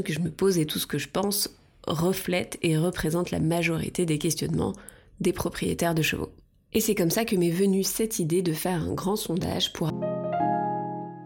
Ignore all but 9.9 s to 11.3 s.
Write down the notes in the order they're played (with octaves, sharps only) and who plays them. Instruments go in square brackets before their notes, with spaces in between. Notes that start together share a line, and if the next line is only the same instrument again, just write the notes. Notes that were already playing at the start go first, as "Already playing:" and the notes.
Already playing: [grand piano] C3 F3 G#3 C4
D#5
D#5
F5
C3 F3 G#3 D#4 G#5